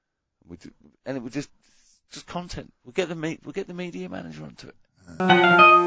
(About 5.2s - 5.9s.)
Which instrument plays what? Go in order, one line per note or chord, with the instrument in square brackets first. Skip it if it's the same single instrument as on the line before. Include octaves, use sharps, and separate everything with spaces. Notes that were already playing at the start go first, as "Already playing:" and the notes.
Already playing: [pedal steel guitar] F#3
F3 F#5
F5
F3
D#5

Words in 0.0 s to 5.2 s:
We do, and it would just, just content. We'll get the me, we'll get the media manager onto it.